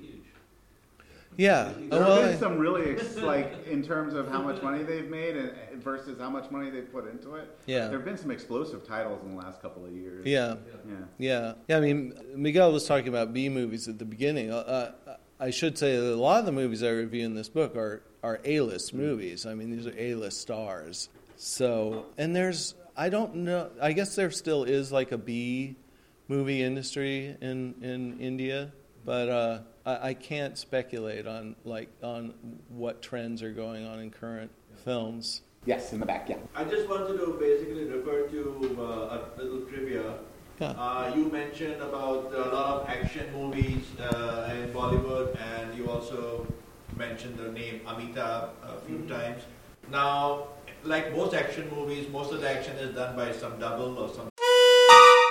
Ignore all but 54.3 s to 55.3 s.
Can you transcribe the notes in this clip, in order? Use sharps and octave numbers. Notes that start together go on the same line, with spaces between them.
B4
A#5 D6 D#6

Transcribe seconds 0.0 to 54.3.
huge. Yeah There well, have been some really ex- like in terms of how much money they've made and versus how much money they've put into it. Yeah. there have been some explosive titles in the last couple of years. yeah yeah. Yeah, yeah. I mean, Miguel was talking about B movies at the beginning. Uh, uh, I should say that a lot of the movies I review in this book are are A list movies. I mean, these are A list stars. So, and there's I don't know. I guess there still is like a B movie industry in in India, but uh, I, I can't speculate on like on what trends are going on in current films. Yes, in the back. Yeah. I just wanted to basically refer to uh, a little trivia. Yeah. Uh, you mentioned about a lot of action movies uh, in Bollywood, and you also mentioned the name Amitabh a few Mm-hmm. times. Now, like most action movies, most of the action is done by some double or some